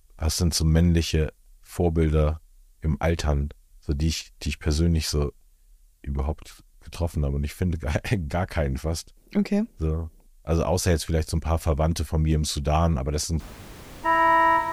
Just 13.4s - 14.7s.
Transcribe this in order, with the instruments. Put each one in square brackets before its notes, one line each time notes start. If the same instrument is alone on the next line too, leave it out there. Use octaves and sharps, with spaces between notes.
[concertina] E4 A#5